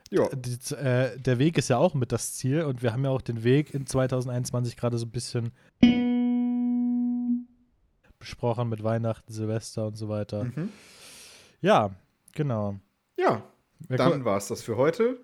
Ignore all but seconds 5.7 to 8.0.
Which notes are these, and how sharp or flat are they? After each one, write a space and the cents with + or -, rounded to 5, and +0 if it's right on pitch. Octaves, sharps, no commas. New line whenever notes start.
B3 -25